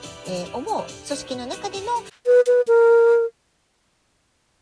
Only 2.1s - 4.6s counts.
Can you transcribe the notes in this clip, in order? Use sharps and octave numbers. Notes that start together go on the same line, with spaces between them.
B4
B4
A#4